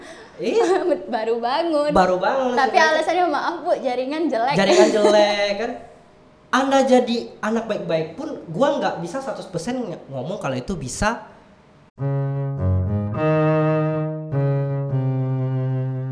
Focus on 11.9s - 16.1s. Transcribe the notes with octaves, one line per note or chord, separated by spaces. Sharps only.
C#3
F#2
G#2
D#3
C#3
C3